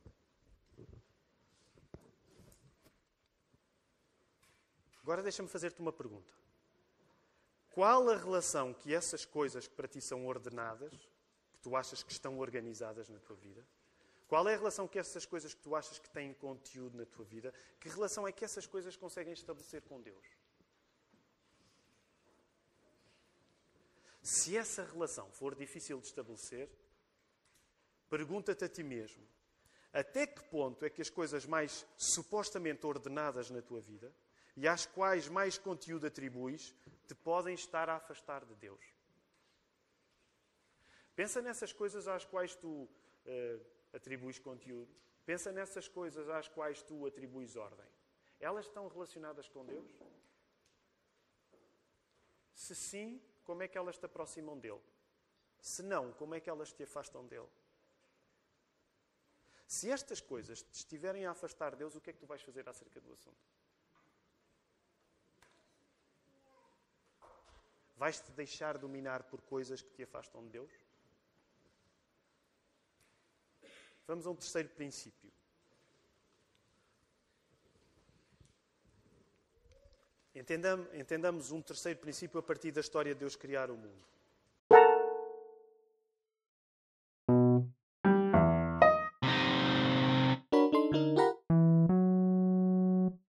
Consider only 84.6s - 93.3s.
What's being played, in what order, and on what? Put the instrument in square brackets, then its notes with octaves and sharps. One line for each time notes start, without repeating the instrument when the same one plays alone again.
[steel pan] A4 A#4 F#5 A5 A#5
[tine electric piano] B2
[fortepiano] G3
E2
D#5
[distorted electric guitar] C3 D#4
[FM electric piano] D4 F#4 A#4 C#5 B5
D4 D#4 A4 C6
D3 D4 D#4 A#4
F4 G4 A#4 F#5 A#5 B5
[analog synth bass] E3
F#3